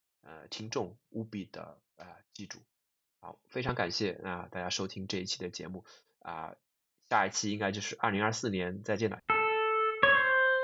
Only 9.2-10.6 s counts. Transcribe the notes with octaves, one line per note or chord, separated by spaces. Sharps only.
A4
C#5
C5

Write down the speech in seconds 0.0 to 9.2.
呃听众务必的啊记住。好，非常感谢啊大家收听这一期的节目啊，下一期应该就是二零二四年再见了。